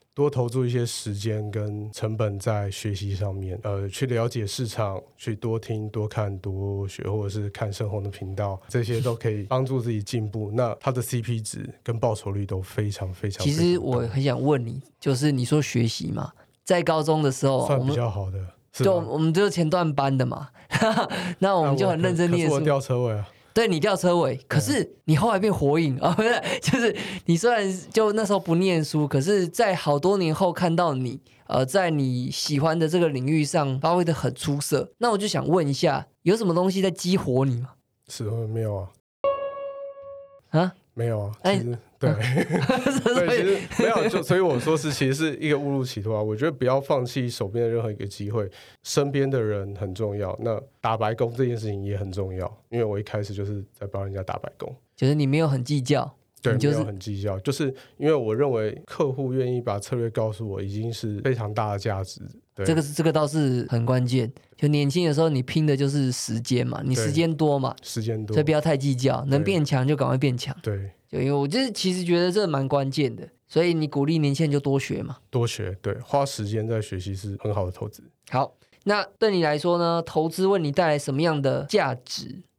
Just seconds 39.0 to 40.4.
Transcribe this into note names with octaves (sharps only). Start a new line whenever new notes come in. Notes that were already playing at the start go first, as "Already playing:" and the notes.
C#5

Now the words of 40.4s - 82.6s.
啊？没有啊，其实 对，对，其实没有，就 所以我说是其实是一个误入歧途啊。我觉得不要放弃手边的任何一个机会，身边的人很重要。那打白工这件事情也很重要，因为我一开始就是在帮人家打白工，就是你没有很计较。对，没有很计较，就是因为我认为客户愿意把策略告诉我，已经是非常大的价值。对，这个是这个倒是很关键。就年轻的时候，你拼的就是时间嘛，你时间多嘛，时间多，所以不要太计较，能变强就赶快变强。对，就因为我就是其实觉得这蛮关键的，所以你鼓励年轻人就多学嘛，多学，对，花时间在学习是很好的投资。好，那对你来说呢，投资为你带来什么样的价值？